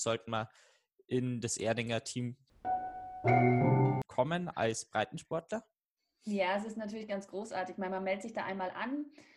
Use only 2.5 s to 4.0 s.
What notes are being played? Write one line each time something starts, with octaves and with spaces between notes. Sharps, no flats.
F#5
B2 F#4 F5 F#5 C7 C#7
C3 G3 D4